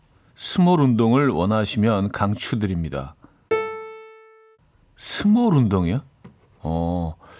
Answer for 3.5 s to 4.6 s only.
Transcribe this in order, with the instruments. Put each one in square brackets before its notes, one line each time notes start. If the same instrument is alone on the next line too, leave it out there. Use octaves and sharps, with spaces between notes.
[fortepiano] A4